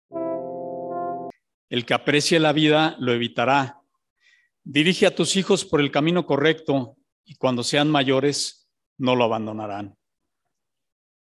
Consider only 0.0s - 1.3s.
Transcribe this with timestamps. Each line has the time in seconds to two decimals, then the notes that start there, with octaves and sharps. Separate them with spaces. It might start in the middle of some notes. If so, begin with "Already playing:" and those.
0.12 E2 C3 F3 E4
0.87 F4